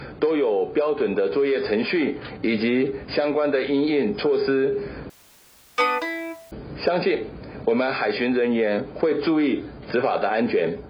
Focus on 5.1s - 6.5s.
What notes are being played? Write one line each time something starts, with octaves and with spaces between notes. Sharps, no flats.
B3 D4 D#6
E4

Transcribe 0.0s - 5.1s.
都有标准的作业程序以及相关的应应措施，